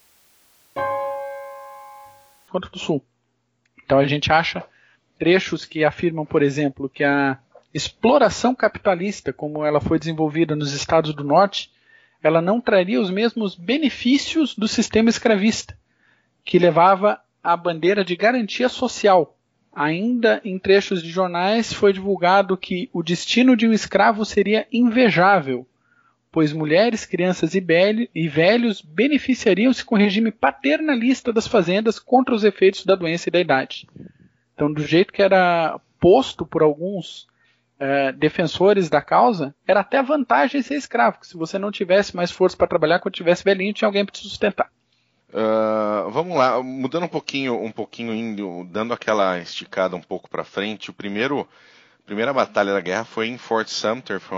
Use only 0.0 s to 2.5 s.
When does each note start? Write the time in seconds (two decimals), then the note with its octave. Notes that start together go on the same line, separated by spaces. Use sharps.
0.76 C#5 G#5 C6 G6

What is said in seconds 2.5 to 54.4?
quanto do sul. Então a gente acha trechos que afirmam, por exemplo, que a exploração capitalista, como ela foi desenvolvida nos Estados do Norte, ela não traria os mesmos benefícios do sistema escravista, que levava a bandeira de garantia social. Ainda em trechos de jornais foi divulgado que o destino de um escravo seria invejável, pois mulheres, crianças e, velhos beneficiariam-se com o regime paternalista das fazendas contra os efeitos da doença e da idade. Então, do jeito que era posto por alguns é, defensores da causa, era até vantagem ser escravo, que se você não tivesse mais força para trabalhar, quando tivesse velhinho, tinha alguém para te sustentar. Uh, vamos lá, mudando um pouquinho, um pouquinho indo, dando aquela esticada um pouco para frente. O primeiro, a primeira batalha da guerra foi em Fort Sumter, foi